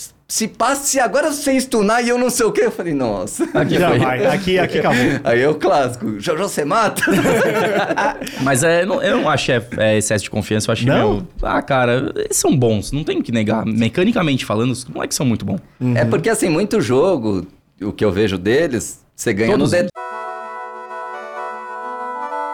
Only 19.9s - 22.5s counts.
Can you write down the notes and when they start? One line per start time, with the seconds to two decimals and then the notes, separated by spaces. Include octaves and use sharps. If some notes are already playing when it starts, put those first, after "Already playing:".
19.95 F#4 B4 E5
20.11 A3
20.27 F#4
20.43 A3
20.59 F#4
20.74 F#4
20.89 A3 B4 E5
21.05 F#4
21.13 D5 F#5
21.22 A3
21.36 F#4 B4 E5
21.52 A3
21.68 A3
21.83 B3
21.99 B3
22.14 D4
22.22 D5
22.30 D4 B4 E5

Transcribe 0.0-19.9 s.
se passe agora você stunar e eu não sei o quê. Eu falei, nossa. Aqui Já foi. vai, aqui, aqui acabou. Aí é o clássico, Jojo, você mata? Mas é, não- eu não acho que é, é excesso de confiança, eu acho que, Não? meu, Ah, cara, eles são bons, não tem o que negar. Mecanicamente falando, os moleques são muito bons. É porque, assim, muito jogo, o que eu vejo deles, Você ganha Todos no eles.